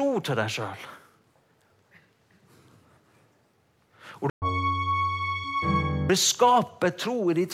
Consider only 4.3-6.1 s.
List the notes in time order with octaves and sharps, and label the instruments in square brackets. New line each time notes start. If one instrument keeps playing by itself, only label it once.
[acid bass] F#2 [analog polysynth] C#6
[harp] E2 D3 G3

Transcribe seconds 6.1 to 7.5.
det skaper tro i ditt